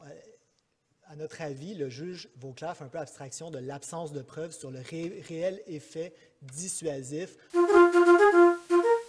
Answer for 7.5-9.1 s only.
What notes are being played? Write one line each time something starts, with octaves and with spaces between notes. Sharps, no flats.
F4
G#4
F4
F4
F4
G#4
F4
F4
A#4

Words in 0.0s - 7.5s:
euh, à notre avis, le juge Vauclair fait un peu abstraction de l'absence de preuves sur le ré- réel effet dissuasif